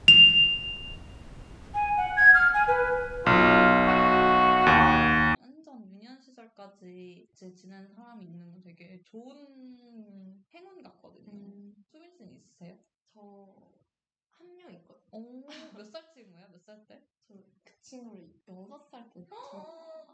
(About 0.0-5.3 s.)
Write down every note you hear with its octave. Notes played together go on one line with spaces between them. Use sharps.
F7
G#5
F#5
G#6
F6
G#5
B4
B1 F4
F#4
D#2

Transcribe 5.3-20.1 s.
완전 유년 시절까지 이제 지낸 사람이 있는 건 되게 좋은 행운 같거든요. 음, 수빈 씨는 있으세요? 저 한 명 있거든요. 오, 몇살 친구예요? 몇살 때? 저 그 친구를 여섯 살 때.